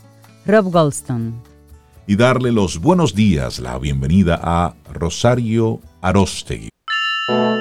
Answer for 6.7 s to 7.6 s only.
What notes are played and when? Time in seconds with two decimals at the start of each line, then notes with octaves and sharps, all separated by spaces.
6.88 E6 A6 F7
7.29 B2 A3